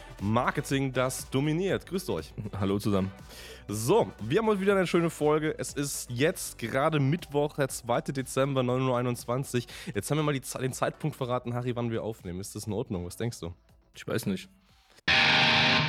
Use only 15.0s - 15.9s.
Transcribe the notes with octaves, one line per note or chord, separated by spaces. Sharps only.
D#2 C3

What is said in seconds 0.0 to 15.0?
Marketing, das dominiert. Grüßt euch. Hallo zusammen. So, wir haben heute wieder eine schöne Folge. Es ist jetzt gerade Mittwoch, der 2. Dezember, 9.21 Uhr. Jetzt haben wir mal die, den Zeitpunkt verraten, Harry, wann wir aufnehmen. Ist das in Ordnung? Was denkst du? Ich weiß nicht.